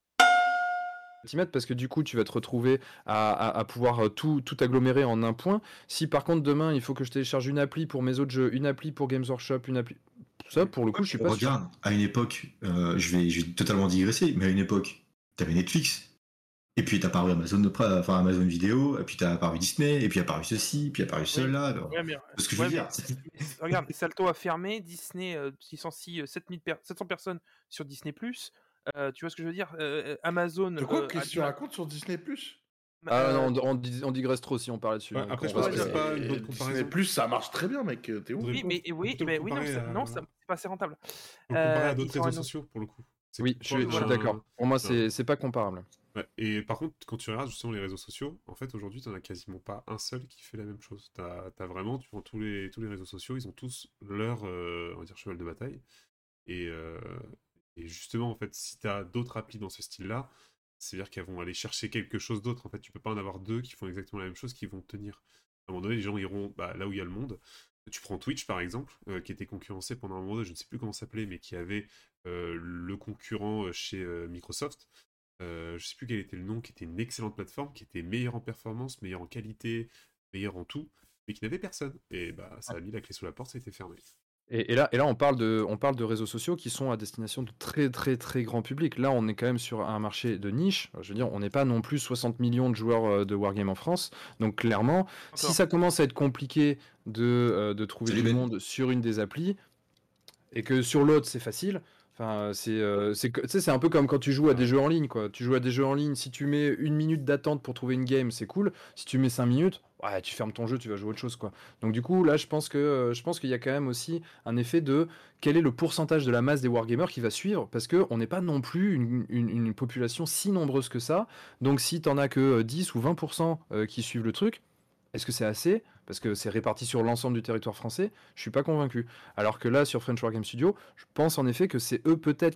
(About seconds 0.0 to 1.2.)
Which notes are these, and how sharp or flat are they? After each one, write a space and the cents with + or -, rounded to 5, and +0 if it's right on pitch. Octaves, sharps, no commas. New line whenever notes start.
F5 +40